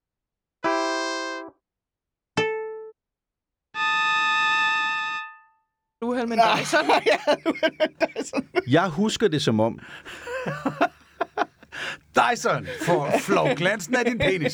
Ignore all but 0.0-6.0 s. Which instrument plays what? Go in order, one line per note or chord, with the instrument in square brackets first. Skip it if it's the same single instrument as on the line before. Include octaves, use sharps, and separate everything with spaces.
[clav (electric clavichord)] E4 G4 [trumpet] C5
[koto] A4
[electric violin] A5 D#6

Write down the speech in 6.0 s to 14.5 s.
uheld med dig. Så Jeg husker det som om, Dyson for flov glansen af din penis.